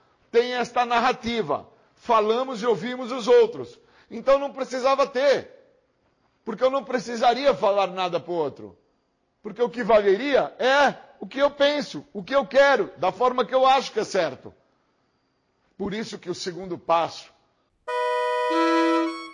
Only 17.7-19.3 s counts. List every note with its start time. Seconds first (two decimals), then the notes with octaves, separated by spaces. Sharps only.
17.88 B4 D#5
18.50 E4
19.06 C#6